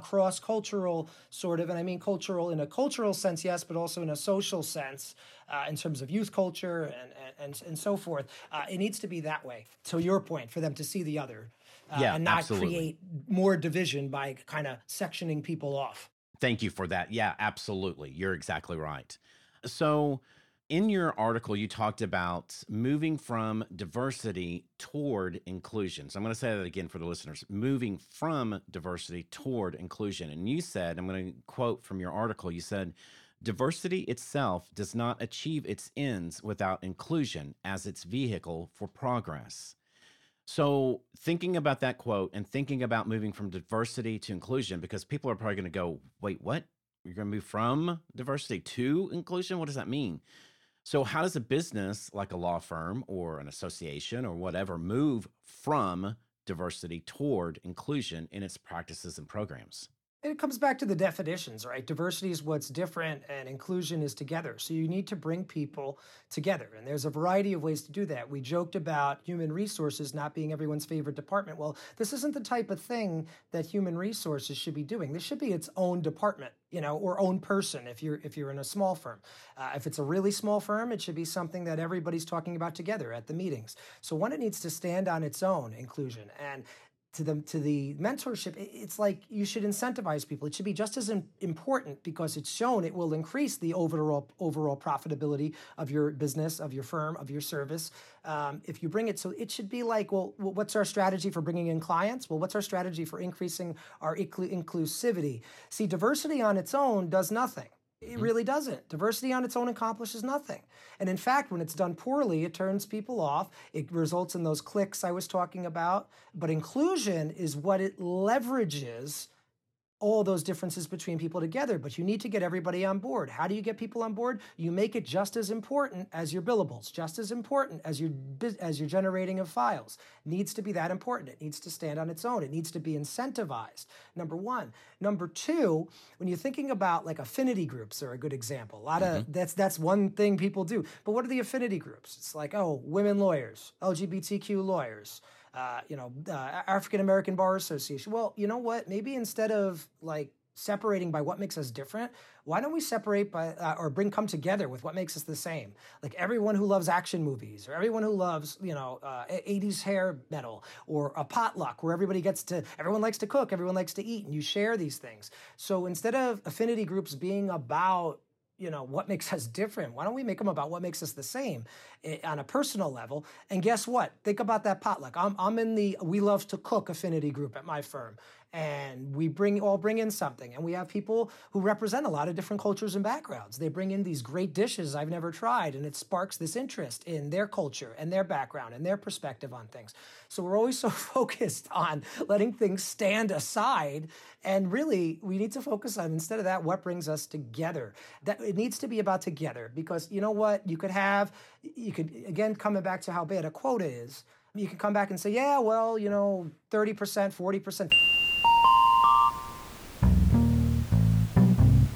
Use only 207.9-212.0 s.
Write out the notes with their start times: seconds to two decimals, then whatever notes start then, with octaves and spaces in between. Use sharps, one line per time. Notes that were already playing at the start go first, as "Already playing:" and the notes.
207.92 F7
208.45 A#5
208.64 C6
209.04 D6
210.03 E1 B1
210.30 D#1 A#3
210.92 A1
211.36 B2 F#3 G3
211.58 C2 G#2 C3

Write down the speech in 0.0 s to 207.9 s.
cross cultural sort of, and I mean cultural in a cultural sense, yes, but also in a social sense uh, in terms of youth culture and and, and, and so forth. Uh, it needs to be that way. To your point, for them to see the other. Uh, yeah, and not absolutely. create more division by kind of sectioning people off. Thank you for that. Yeah, absolutely. You're exactly right. So, in your article, you talked about moving from diversity toward inclusion. So I'm going to say that again for the listeners moving from diversity toward inclusion. And you said, I'm going to quote from your article, you said, diversity itself does not achieve its ends without inclusion as its vehicle for progress. So, thinking about that quote and thinking about moving from diversity to inclusion, because people are probably going to go, wait, what? You're going to move from diversity to inclusion? What does that mean? So, how does a business like a law firm or an association or whatever move from diversity toward inclusion in its practices and programs? It comes back to the definitions, right? Diversity is what's different and inclusion is together. So you need to bring people together. And there's a variety of ways to do that. We joked about human resources not being everyone's favorite department. Well, this isn't the type of thing that human resources should be doing. This should be its own department, you know, or own person if you're if you're in a small firm. Uh, if it's a really small firm, it should be something that everybody's talking about together at the meetings. So one, it needs to stand on its own inclusion. And to the to the mentorship it's like you should incentivize people. It should be just as important because it's shown it will increase the overall overall profitability of your business of your firm of your service um, if you bring it. So it should be like well what's our strategy for bringing in clients? Well what's our strategy for increasing our inclusivity? See diversity on its own does nothing it mm-hmm. really doesn't. Diversity on its own accomplishes nothing. And in fact, when it's done poorly, it turns people off. It results in those cliques I was talking about. But inclusion is what it leverages all those differences between people together, but you need to get everybody on board. How do you get people on board? You make it just as important as your billables, just as important as your as your generating of files. It needs to be that important. It needs to stand on its own. It needs to be incentivized. Number one. Number two, when you're thinking about like affinity groups are a good example. A lot mm-hmm. of that's that's one thing people do. But what are the affinity groups? It's like oh, women lawyers, LGBTQ lawyers uh, you know, uh, African American Bar Association. Well, you know what? Maybe instead of like separating by what makes us different why don't we separate by uh, or bring come together with what makes us the same like everyone who loves action movies or everyone who loves you know uh, 80s hair metal or a potluck where everybody gets to everyone likes to cook everyone likes to eat and you share these things so instead of affinity groups being about you know what makes us different? Why don't we make them about what makes us the same eh, on a personal level? And guess what? Think about that potluck. I'm, I'm in the we love to cook affinity group at my firm and we bring all bring in something. And we have people who represent a lot of different cultures and backgrounds. They bring in these great dishes i've never tried and it sparks this interest in their culture and their background and their perspective on things. So we're always so focused on letting things stand aside. And really we need to focus on instead of that what brings us together. That it needs to be about together because you know what? You could have you could again coming back to how bad a quota is you can come back and say, yeah, well, you know, 30%, 40%,